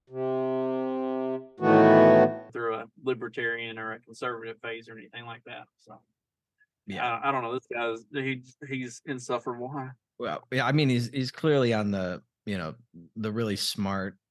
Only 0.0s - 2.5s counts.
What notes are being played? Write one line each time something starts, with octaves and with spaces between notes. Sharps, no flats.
C3
A2 D#3 E3 A3 B3 F#4